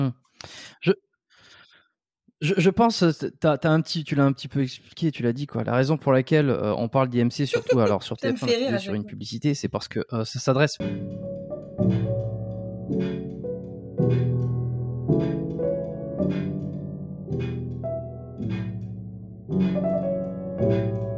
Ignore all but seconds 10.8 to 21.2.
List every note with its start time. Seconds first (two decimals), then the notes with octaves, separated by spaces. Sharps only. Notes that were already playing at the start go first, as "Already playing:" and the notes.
Already playing: A1 G2 D3 F#3 A3 C#5
11.23 C#5
11.50 D5
11.78 B1 A2 F#3 A3 D5
12.05 C#5
12.88 D2 C#3 F#3 A3
13.44 B4
13.98 E1 E2 B2 G3 B4
15.08 C#2 C#3 E3 A3
15.59 B4
15.63 C#5
16.18 G1 F#2 D3 G3 D5
17.28 E2 B2 G3
17.84 E5
18.38 B1 A2 F#3
19.49 F#1 F#2 E3 G3
19.75 D5
19.84 E5
19.93 D5
20.03 C#5
20.58 B1 A2 G3 C#5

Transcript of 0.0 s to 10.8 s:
Mmh. Je, je, pense, t'as, as un petit, tu l'as un petit peu expliqué, tu l'as dit quoi. La raison pour laquelle euh, on parle d'IMC surtout, alors sur TF1, sur une publicité, c'est parce que euh, ça s'adresse